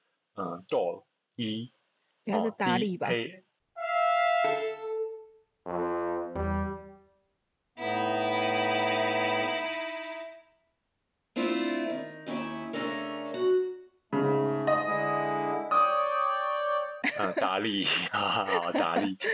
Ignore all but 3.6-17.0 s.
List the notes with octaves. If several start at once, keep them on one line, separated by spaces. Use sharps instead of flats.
E5 F5
A4
F2
E2 G3
A2 B3 D#4 E4
A3 C4 D4 E4 F4
D#3
D#2 C#4 E4 E5 G5
C#3 A3 C#4 D4 A4 A#4
F#4
G#2 C#3 A3
D#5
D3 G#3 E4
C#5 D5 G5 D#6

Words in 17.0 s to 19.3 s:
嗯，达利，哈 哈，达利